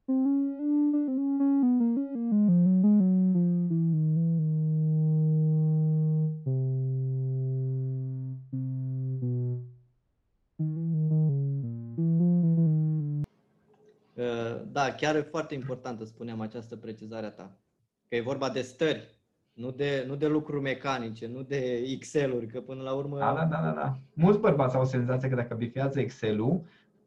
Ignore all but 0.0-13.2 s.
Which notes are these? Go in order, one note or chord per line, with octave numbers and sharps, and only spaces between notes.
C4
C#4
D4
D4
C4
C#4
C#4
B3
A#3
C#4
A#3
G#3
F3
F#3
G#3
F#3
F3
E3
D#3
E3
D#3
C3
C3
B2
D#3
E3
D#3
D#3
C#3
A#2
E3
F3
E3
E3
D#3
D3